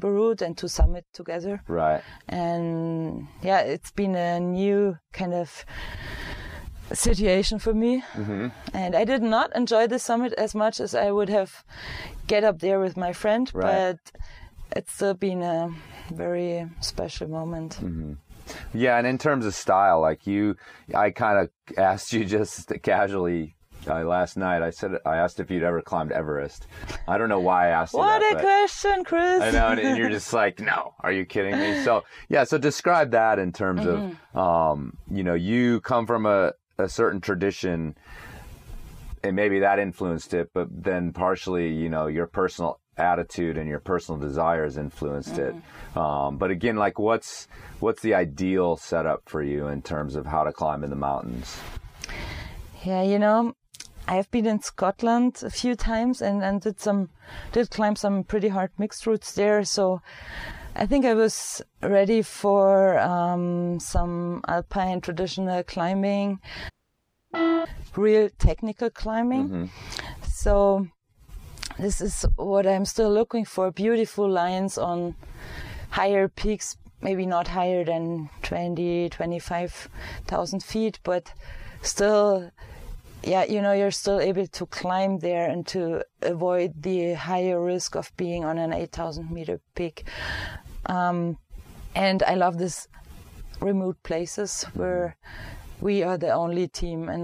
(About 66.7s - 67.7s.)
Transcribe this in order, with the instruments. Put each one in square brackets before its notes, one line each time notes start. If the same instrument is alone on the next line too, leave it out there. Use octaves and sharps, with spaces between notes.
[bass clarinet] E4 [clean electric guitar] F4 E5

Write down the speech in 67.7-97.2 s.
real technical climbing. So this is what I'm still looking for. Beautiful lines on higher peaks, maybe not higher than 20, 25,000 feet, but still yeah, you know, you're still able to climb there and to avoid the higher risk of being on an 8,000 meter peak. Um, and I love this remote places where we are the only team and